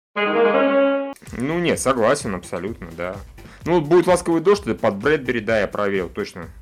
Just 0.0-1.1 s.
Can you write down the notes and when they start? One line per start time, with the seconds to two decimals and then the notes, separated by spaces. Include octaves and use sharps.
0.16 G#3
0.25 D#3
0.34 A#3
0.44 G#3
0.53 C#4